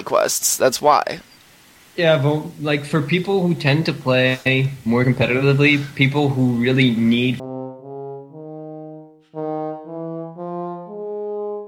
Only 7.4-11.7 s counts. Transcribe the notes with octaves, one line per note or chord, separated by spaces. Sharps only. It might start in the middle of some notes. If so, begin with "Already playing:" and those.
Already playing: C3
C#3
D#3
D#3
E3
F3
G#3